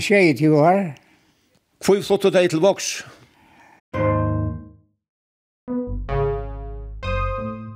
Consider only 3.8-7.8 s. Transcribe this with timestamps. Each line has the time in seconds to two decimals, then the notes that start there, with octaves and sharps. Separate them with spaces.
3.94 D#2 G#2 C5 C6
5.68 B3
5.87 G1
6.09 G#1 C#3
7.03 F#1 C5 D#6
7.38 A2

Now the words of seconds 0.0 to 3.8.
22 år. Hvor flyttet du deg til Voks?